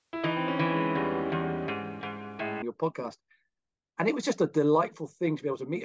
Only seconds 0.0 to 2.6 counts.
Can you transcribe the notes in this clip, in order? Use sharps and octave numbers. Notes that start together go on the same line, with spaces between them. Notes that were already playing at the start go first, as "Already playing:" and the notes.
E4
E3 D#4
C4
C#4
E3
G#3
E2 G3
E2
G#2
G#2
A2 G#3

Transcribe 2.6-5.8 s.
your podcast. And it was just a delightful thing to be able to meet